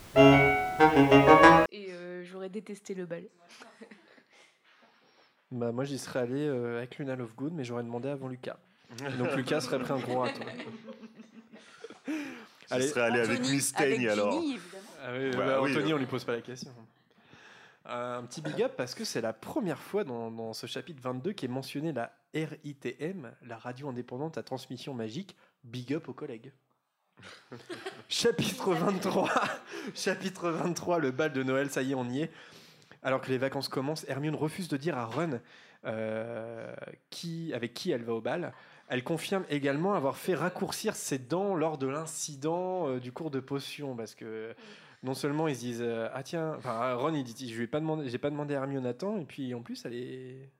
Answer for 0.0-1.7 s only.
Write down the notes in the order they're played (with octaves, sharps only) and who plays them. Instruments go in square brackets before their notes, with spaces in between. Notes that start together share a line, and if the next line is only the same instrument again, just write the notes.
[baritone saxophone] C#3 [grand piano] E5
[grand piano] F#5
[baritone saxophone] D#3
C#3
[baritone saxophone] C#3 [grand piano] D#5
[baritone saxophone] D#3 [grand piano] C#5
[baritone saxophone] E3 [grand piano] D#5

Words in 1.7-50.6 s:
Et euh, j'aurais détesté le bal. Bah, moi j'y serais allé euh, avec Luna Lovegood, mais j'aurais demandé avant Lucas. Et donc Lucas serait pris un gros râteau. Je serais allé avec Miss Teigne, alors. Ginny, évidemment. Ah oui, Bah bah, oui, Anthony, euh. on lui pose pas la question. Euh, un petit big up parce que c'est la première fois dans, dans ce chapitre 22 qui est mentionné la RITM, la radio indépendante à transmission magique. Big up aux collègues. chapitre 23, chapitre 23, le bal de Noël, ça y est, on y est. Alors que les vacances commencent, Hermione refuse de dire à Ron euh, qui, avec qui elle va au bal. Elle confirme également avoir fait raccourcir ses dents lors de l'incident euh, du cours de potion parce que non seulement ils se disent euh, ah tiens, enfin Ron il dit je lui ai pas demandé, j'ai pas demandé à Hermione à temps et puis en plus elle est,